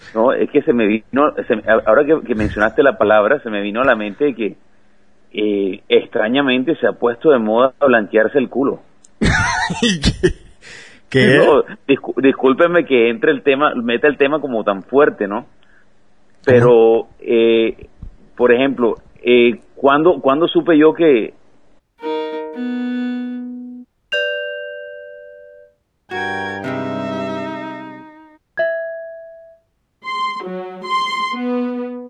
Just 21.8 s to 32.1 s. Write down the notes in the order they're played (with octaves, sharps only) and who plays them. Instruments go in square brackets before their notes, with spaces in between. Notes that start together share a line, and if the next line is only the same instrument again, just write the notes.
[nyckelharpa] D#4 A#4
B3
[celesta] B4 D5 G6 F7
[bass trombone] G2 [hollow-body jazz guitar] F#4 [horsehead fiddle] A#4 G5 [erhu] G#6
[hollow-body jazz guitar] C3 G3 G#3 [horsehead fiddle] D#4 [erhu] E5
[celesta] E5 G#6
[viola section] C6
F#3
C6
B3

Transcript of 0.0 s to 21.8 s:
No, es que se me vino, se ahora que, que mencionaste la palabra, se me vino a la mente que eh, extrañamente se ha puesto de moda blanquearse el culo. ¿Qué? No, discúlpenme que entre el tema, meta el tema como tan fuerte, ¿no? Pero, eh, por ejemplo, eh, ¿cuándo, cuándo supe yo que,